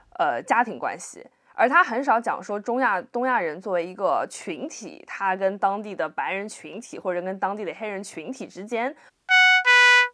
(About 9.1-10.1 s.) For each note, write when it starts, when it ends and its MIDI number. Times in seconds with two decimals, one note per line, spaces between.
9.30 9.58 78
9.66 10.04 71